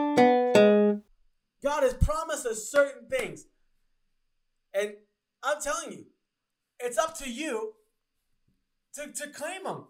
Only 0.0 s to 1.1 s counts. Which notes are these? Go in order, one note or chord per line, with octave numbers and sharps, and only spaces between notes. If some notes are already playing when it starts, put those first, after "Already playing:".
Already playing: D4
B3
G#3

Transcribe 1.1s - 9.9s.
God has promised us certain things. And I'm telling you, it's up to you to, to claim them.